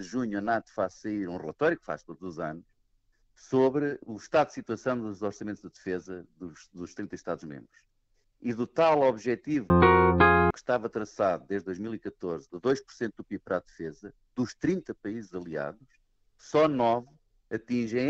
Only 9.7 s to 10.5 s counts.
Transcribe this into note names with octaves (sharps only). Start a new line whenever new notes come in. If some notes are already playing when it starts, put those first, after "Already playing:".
Already playing: F2 F3
F#4 A#4
F4 G#4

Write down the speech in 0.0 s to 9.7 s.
junho a NATO faz sair um relatório, que faz todos os anos, sobre o estado de situação dos orçamentos de defesa dos, dos 30 Estados-membros. E do tal objetivo